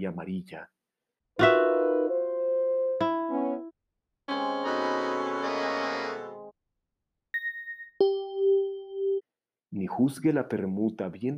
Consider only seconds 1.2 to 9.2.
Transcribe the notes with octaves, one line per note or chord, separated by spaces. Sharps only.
D#4 F4 F#4 A#4 B4 E5
C5
E4
B3 C#4
D#3 G#3 C4 C#4
B2 D#4 A4 B5
A3 A#3 D#5
A#6
G4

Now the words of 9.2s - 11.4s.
ni juzgue la permuta bien